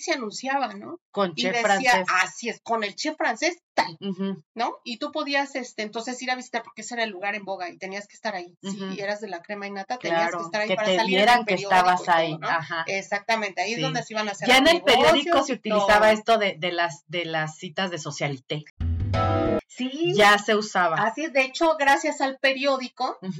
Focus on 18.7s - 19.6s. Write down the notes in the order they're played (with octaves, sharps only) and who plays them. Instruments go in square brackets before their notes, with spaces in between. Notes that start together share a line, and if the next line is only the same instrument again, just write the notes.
[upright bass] E2
G2 F4
[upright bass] G2 [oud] E3 B3 [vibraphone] C#5 F#5 G5
[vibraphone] D#4 F4
[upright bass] G#3 [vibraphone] A#4 D#5